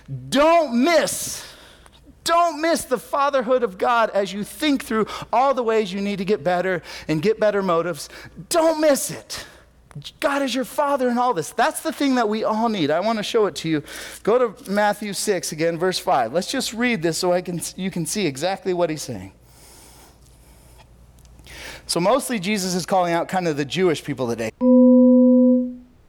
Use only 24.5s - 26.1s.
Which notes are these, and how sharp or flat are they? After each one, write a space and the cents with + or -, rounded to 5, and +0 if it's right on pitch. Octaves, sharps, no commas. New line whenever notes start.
B3 +0 C5 -40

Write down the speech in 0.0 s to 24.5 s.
don't miss don't miss the fatherhood of God as you think through all the ways you need to get better and get better motives. Don't miss it. God is your father in all this. That's the thing that we all need. I want to show it to you. Go to Matthew 6 again, verse 5. Let's just read this so I can, you can see exactly what he's saying. So, mostly Jesus is calling out kind of the Jewish people today.